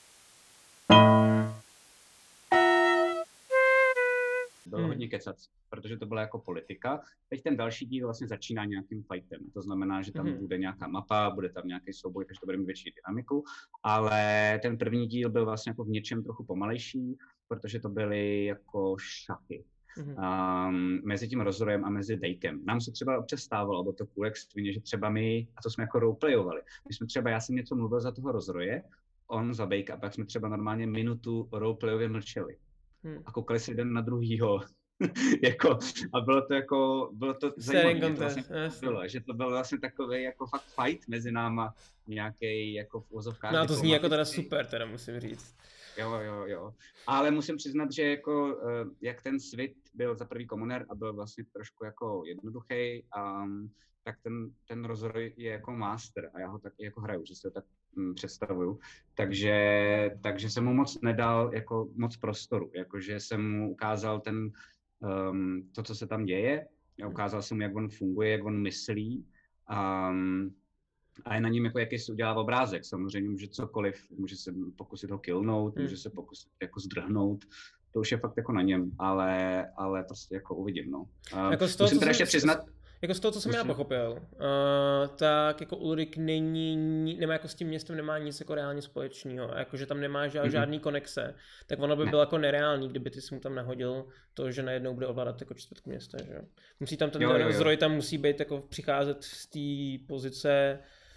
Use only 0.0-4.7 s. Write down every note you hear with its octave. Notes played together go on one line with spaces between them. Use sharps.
A2 D#5 B5 D#7 G7
F4 E5 F#5 A#5
C5
B4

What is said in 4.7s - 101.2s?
byl hmm. hodně kecat, protože to byla jako politika. Teď ten další díl vlastně začíná nějakým fightem. To znamená, že tam hmm. bude nějaká mapa, bude tam nějaký souboj, takže to bude mít větší dynamiku, ale ten první díl byl vlastně jako v něčem trochu pomalejší, protože to byly jako šachy. Mm-hmm. Um, mezi tím rozrojem a mezi Dejkem. Nám se třeba občas stávalo, nebo to kvůli extrémně, že třeba my, a to jsme jako roleplayovali, my jsme třeba, já jsem něco mluvil za toho rozroje, on za Bake a pak jsme třeba normálně minutu roleplayově mlčeli. Hmm. A koukali se jeden na druhýho jako, a bylo to jako, bylo to zajímavé, to vlastně bylo, že to byl vlastně takový jako fakt fight mezi náma, nějaký jako v úzovkách. No to zní jako teda super, teda musím říct. Jo, jo, jo. Ale musím přiznat, že jako, eh, jak ten svit byl za prvý komuner a byl vlastně trošku jako jednoduchý, um, tak ten, ten rozroj je jako master a já ho tak jako hraju, že se tak um, představuju. Takže, takže jsem mu moc nedal jako moc prostoru, jakože jsem mu ukázal ten um, to, co se tam děje. Ukázal jsem mu, jak on funguje, jak on myslí. Um, a je na něm, jako jaký si udělá obrázek. Samozřejmě může cokoliv, může se pokusit ho killnout, hmm. může se pokusit jako zdrhnout. To už je fakt jako na něm, ale, ale prostě jako uvidím, no. Jako z toho, musím teda ještě přiznat, Jako z toho, co jsem já pochopil, uh, tak jako Ulrik není, nemá jako s tím městem nemá nic jako reálně společného, jako že tam nemá žád, mm-hmm. žádný konexe, tak ono by ne. bylo jako nereálný, kdyby ty si mu tam nahodil to, že najednou bude ovládat jako čtvrtku města, že Musí tam ten jo, jo, jo. zdroj tam musí být jako přicházet z té pozice